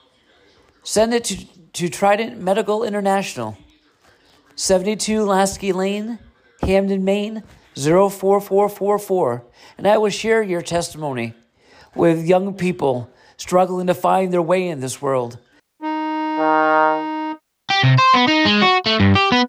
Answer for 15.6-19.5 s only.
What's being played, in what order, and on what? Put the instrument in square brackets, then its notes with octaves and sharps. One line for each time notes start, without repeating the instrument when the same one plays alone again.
[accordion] D#4
[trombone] D#3
[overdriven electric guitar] G4
C3
C5
B3
D#4
G#3
F#4
A3
G2
G4
B3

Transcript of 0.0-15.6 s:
Send it to, to Trident Medical International. 72 Lasky Lane, Hampden, Maine, 04444. And I will share your testimony with young people struggling to find their way in this world.